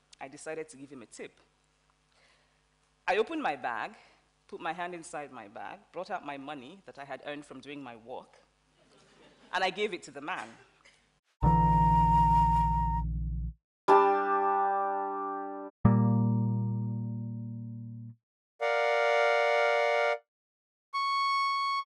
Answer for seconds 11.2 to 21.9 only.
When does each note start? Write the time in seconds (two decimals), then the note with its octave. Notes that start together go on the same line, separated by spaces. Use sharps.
11.43 A#1 D3 E3 A#5
13.88 G3 D4 G4 A5
15.85 A#2 G3 A#3
18.61 A#4 D5 F5 F#5
20.94 C#6